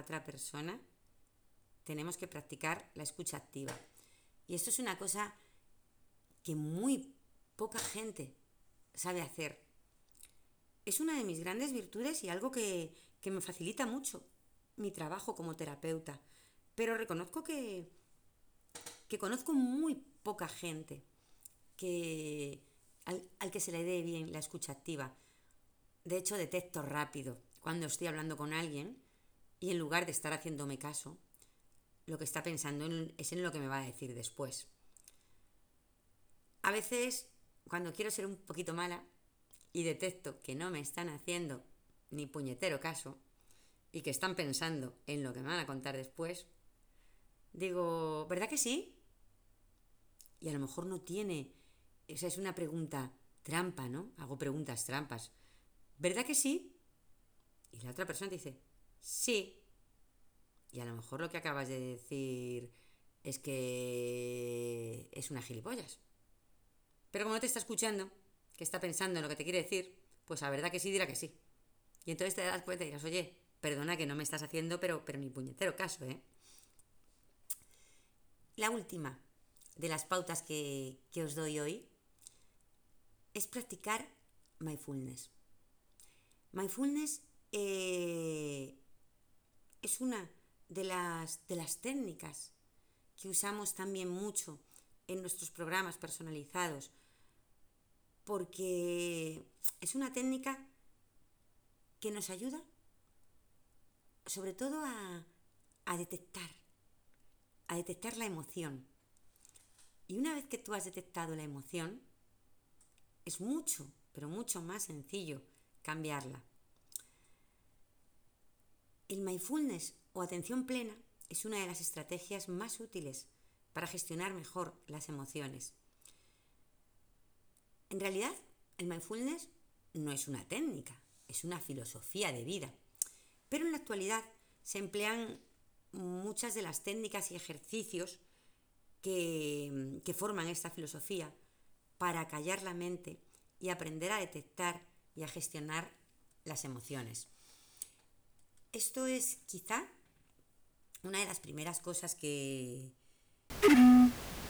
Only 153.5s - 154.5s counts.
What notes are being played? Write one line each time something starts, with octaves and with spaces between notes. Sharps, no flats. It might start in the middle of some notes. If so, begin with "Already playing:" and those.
G#4
D4
B3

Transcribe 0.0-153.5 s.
otra persona, tenemos que practicar la escucha activa. Y esto es una cosa que muy poca gente sabe hacer. Es una de mis grandes virtudes y algo que, que me facilita mucho mi trabajo como terapeuta, pero reconozco que, que conozco muy poca gente que, al, al que se le dé bien la escucha activa. De hecho, detecto rápido cuando estoy hablando con alguien y en lugar de estar haciéndome caso, lo que está pensando es en lo que me va a decir después. A veces, cuando quiero ser un poquito mala y detecto que no me están haciendo ni puñetero caso y que están pensando en lo que me van a contar después, digo, ¿verdad que sí? Y a lo mejor no tiene, esa es una pregunta trampa, ¿no? Hago preguntas trampas. ¿Verdad que sí? Y la otra persona dice, sí. Y a lo mejor lo que acabas de decir es que es una gilipollas. Pero como no te está escuchando, que está pensando en lo que te quiere decir, pues a verdad que sí dirá que sí. Y entonces te das cuenta y dirás, oye, perdona que no me estás haciendo, pero, pero ni puñetero caso, ¿eh? La última de las pautas que, que os doy hoy es practicar mindfulness. Mindfulness eh, es una de las, de las técnicas que usamos también mucho en nuestros programas personalizados, porque es una técnica que nos ayuda sobre todo a, a detectar, a detectar la emoción. Y una vez que tú has detectado la emoción, es mucho, pero mucho más sencillo cambiarla. El mindfulness o atención plena es una de las estrategias más útiles para gestionar mejor las emociones. En realidad, el mindfulness no es una técnica, es una filosofía de vida. Pero en la actualidad se emplean muchas de las técnicas y ejercicios que, que forman esta filosofía para callar la mente y aprender a detectar y a gestionar las emociones. Esto es quizá una de las primeras cosas que,